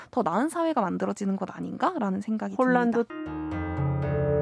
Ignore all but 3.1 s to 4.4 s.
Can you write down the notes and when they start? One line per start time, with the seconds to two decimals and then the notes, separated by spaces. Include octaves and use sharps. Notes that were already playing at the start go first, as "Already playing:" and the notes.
Already playing: D#4 F4
3.26 D#2
3.51 F2
3.77 C#3
4.02 D2